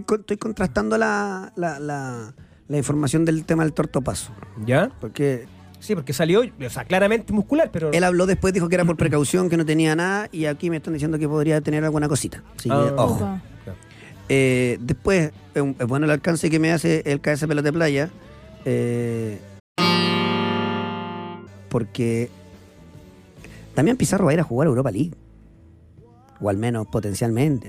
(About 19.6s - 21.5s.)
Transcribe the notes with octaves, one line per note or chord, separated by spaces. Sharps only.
G#2 F3 G3 A#3